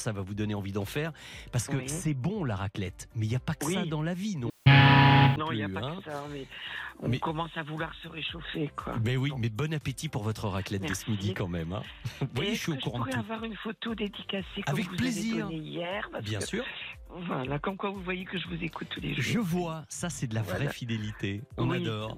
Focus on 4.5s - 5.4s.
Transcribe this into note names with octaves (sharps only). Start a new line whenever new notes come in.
C#3 B3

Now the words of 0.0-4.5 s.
ça va vous donner envie d'en faire. Parce que Oui. c'est bon la raclette, mais il n'y a pas que ça dans la vie non,